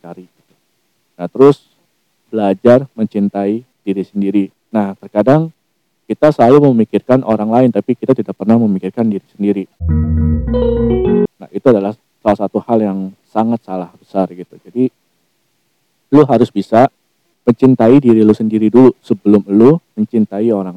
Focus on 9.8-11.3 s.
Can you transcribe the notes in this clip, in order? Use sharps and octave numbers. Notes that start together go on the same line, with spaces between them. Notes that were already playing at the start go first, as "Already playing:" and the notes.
Already playing: E2
D#3 A#3
E2
D#3 A#3
B1
B2 A#3
B4
B1 A#4
B2 A#3
B1 F#4
A#2 F#3 A#3 G#4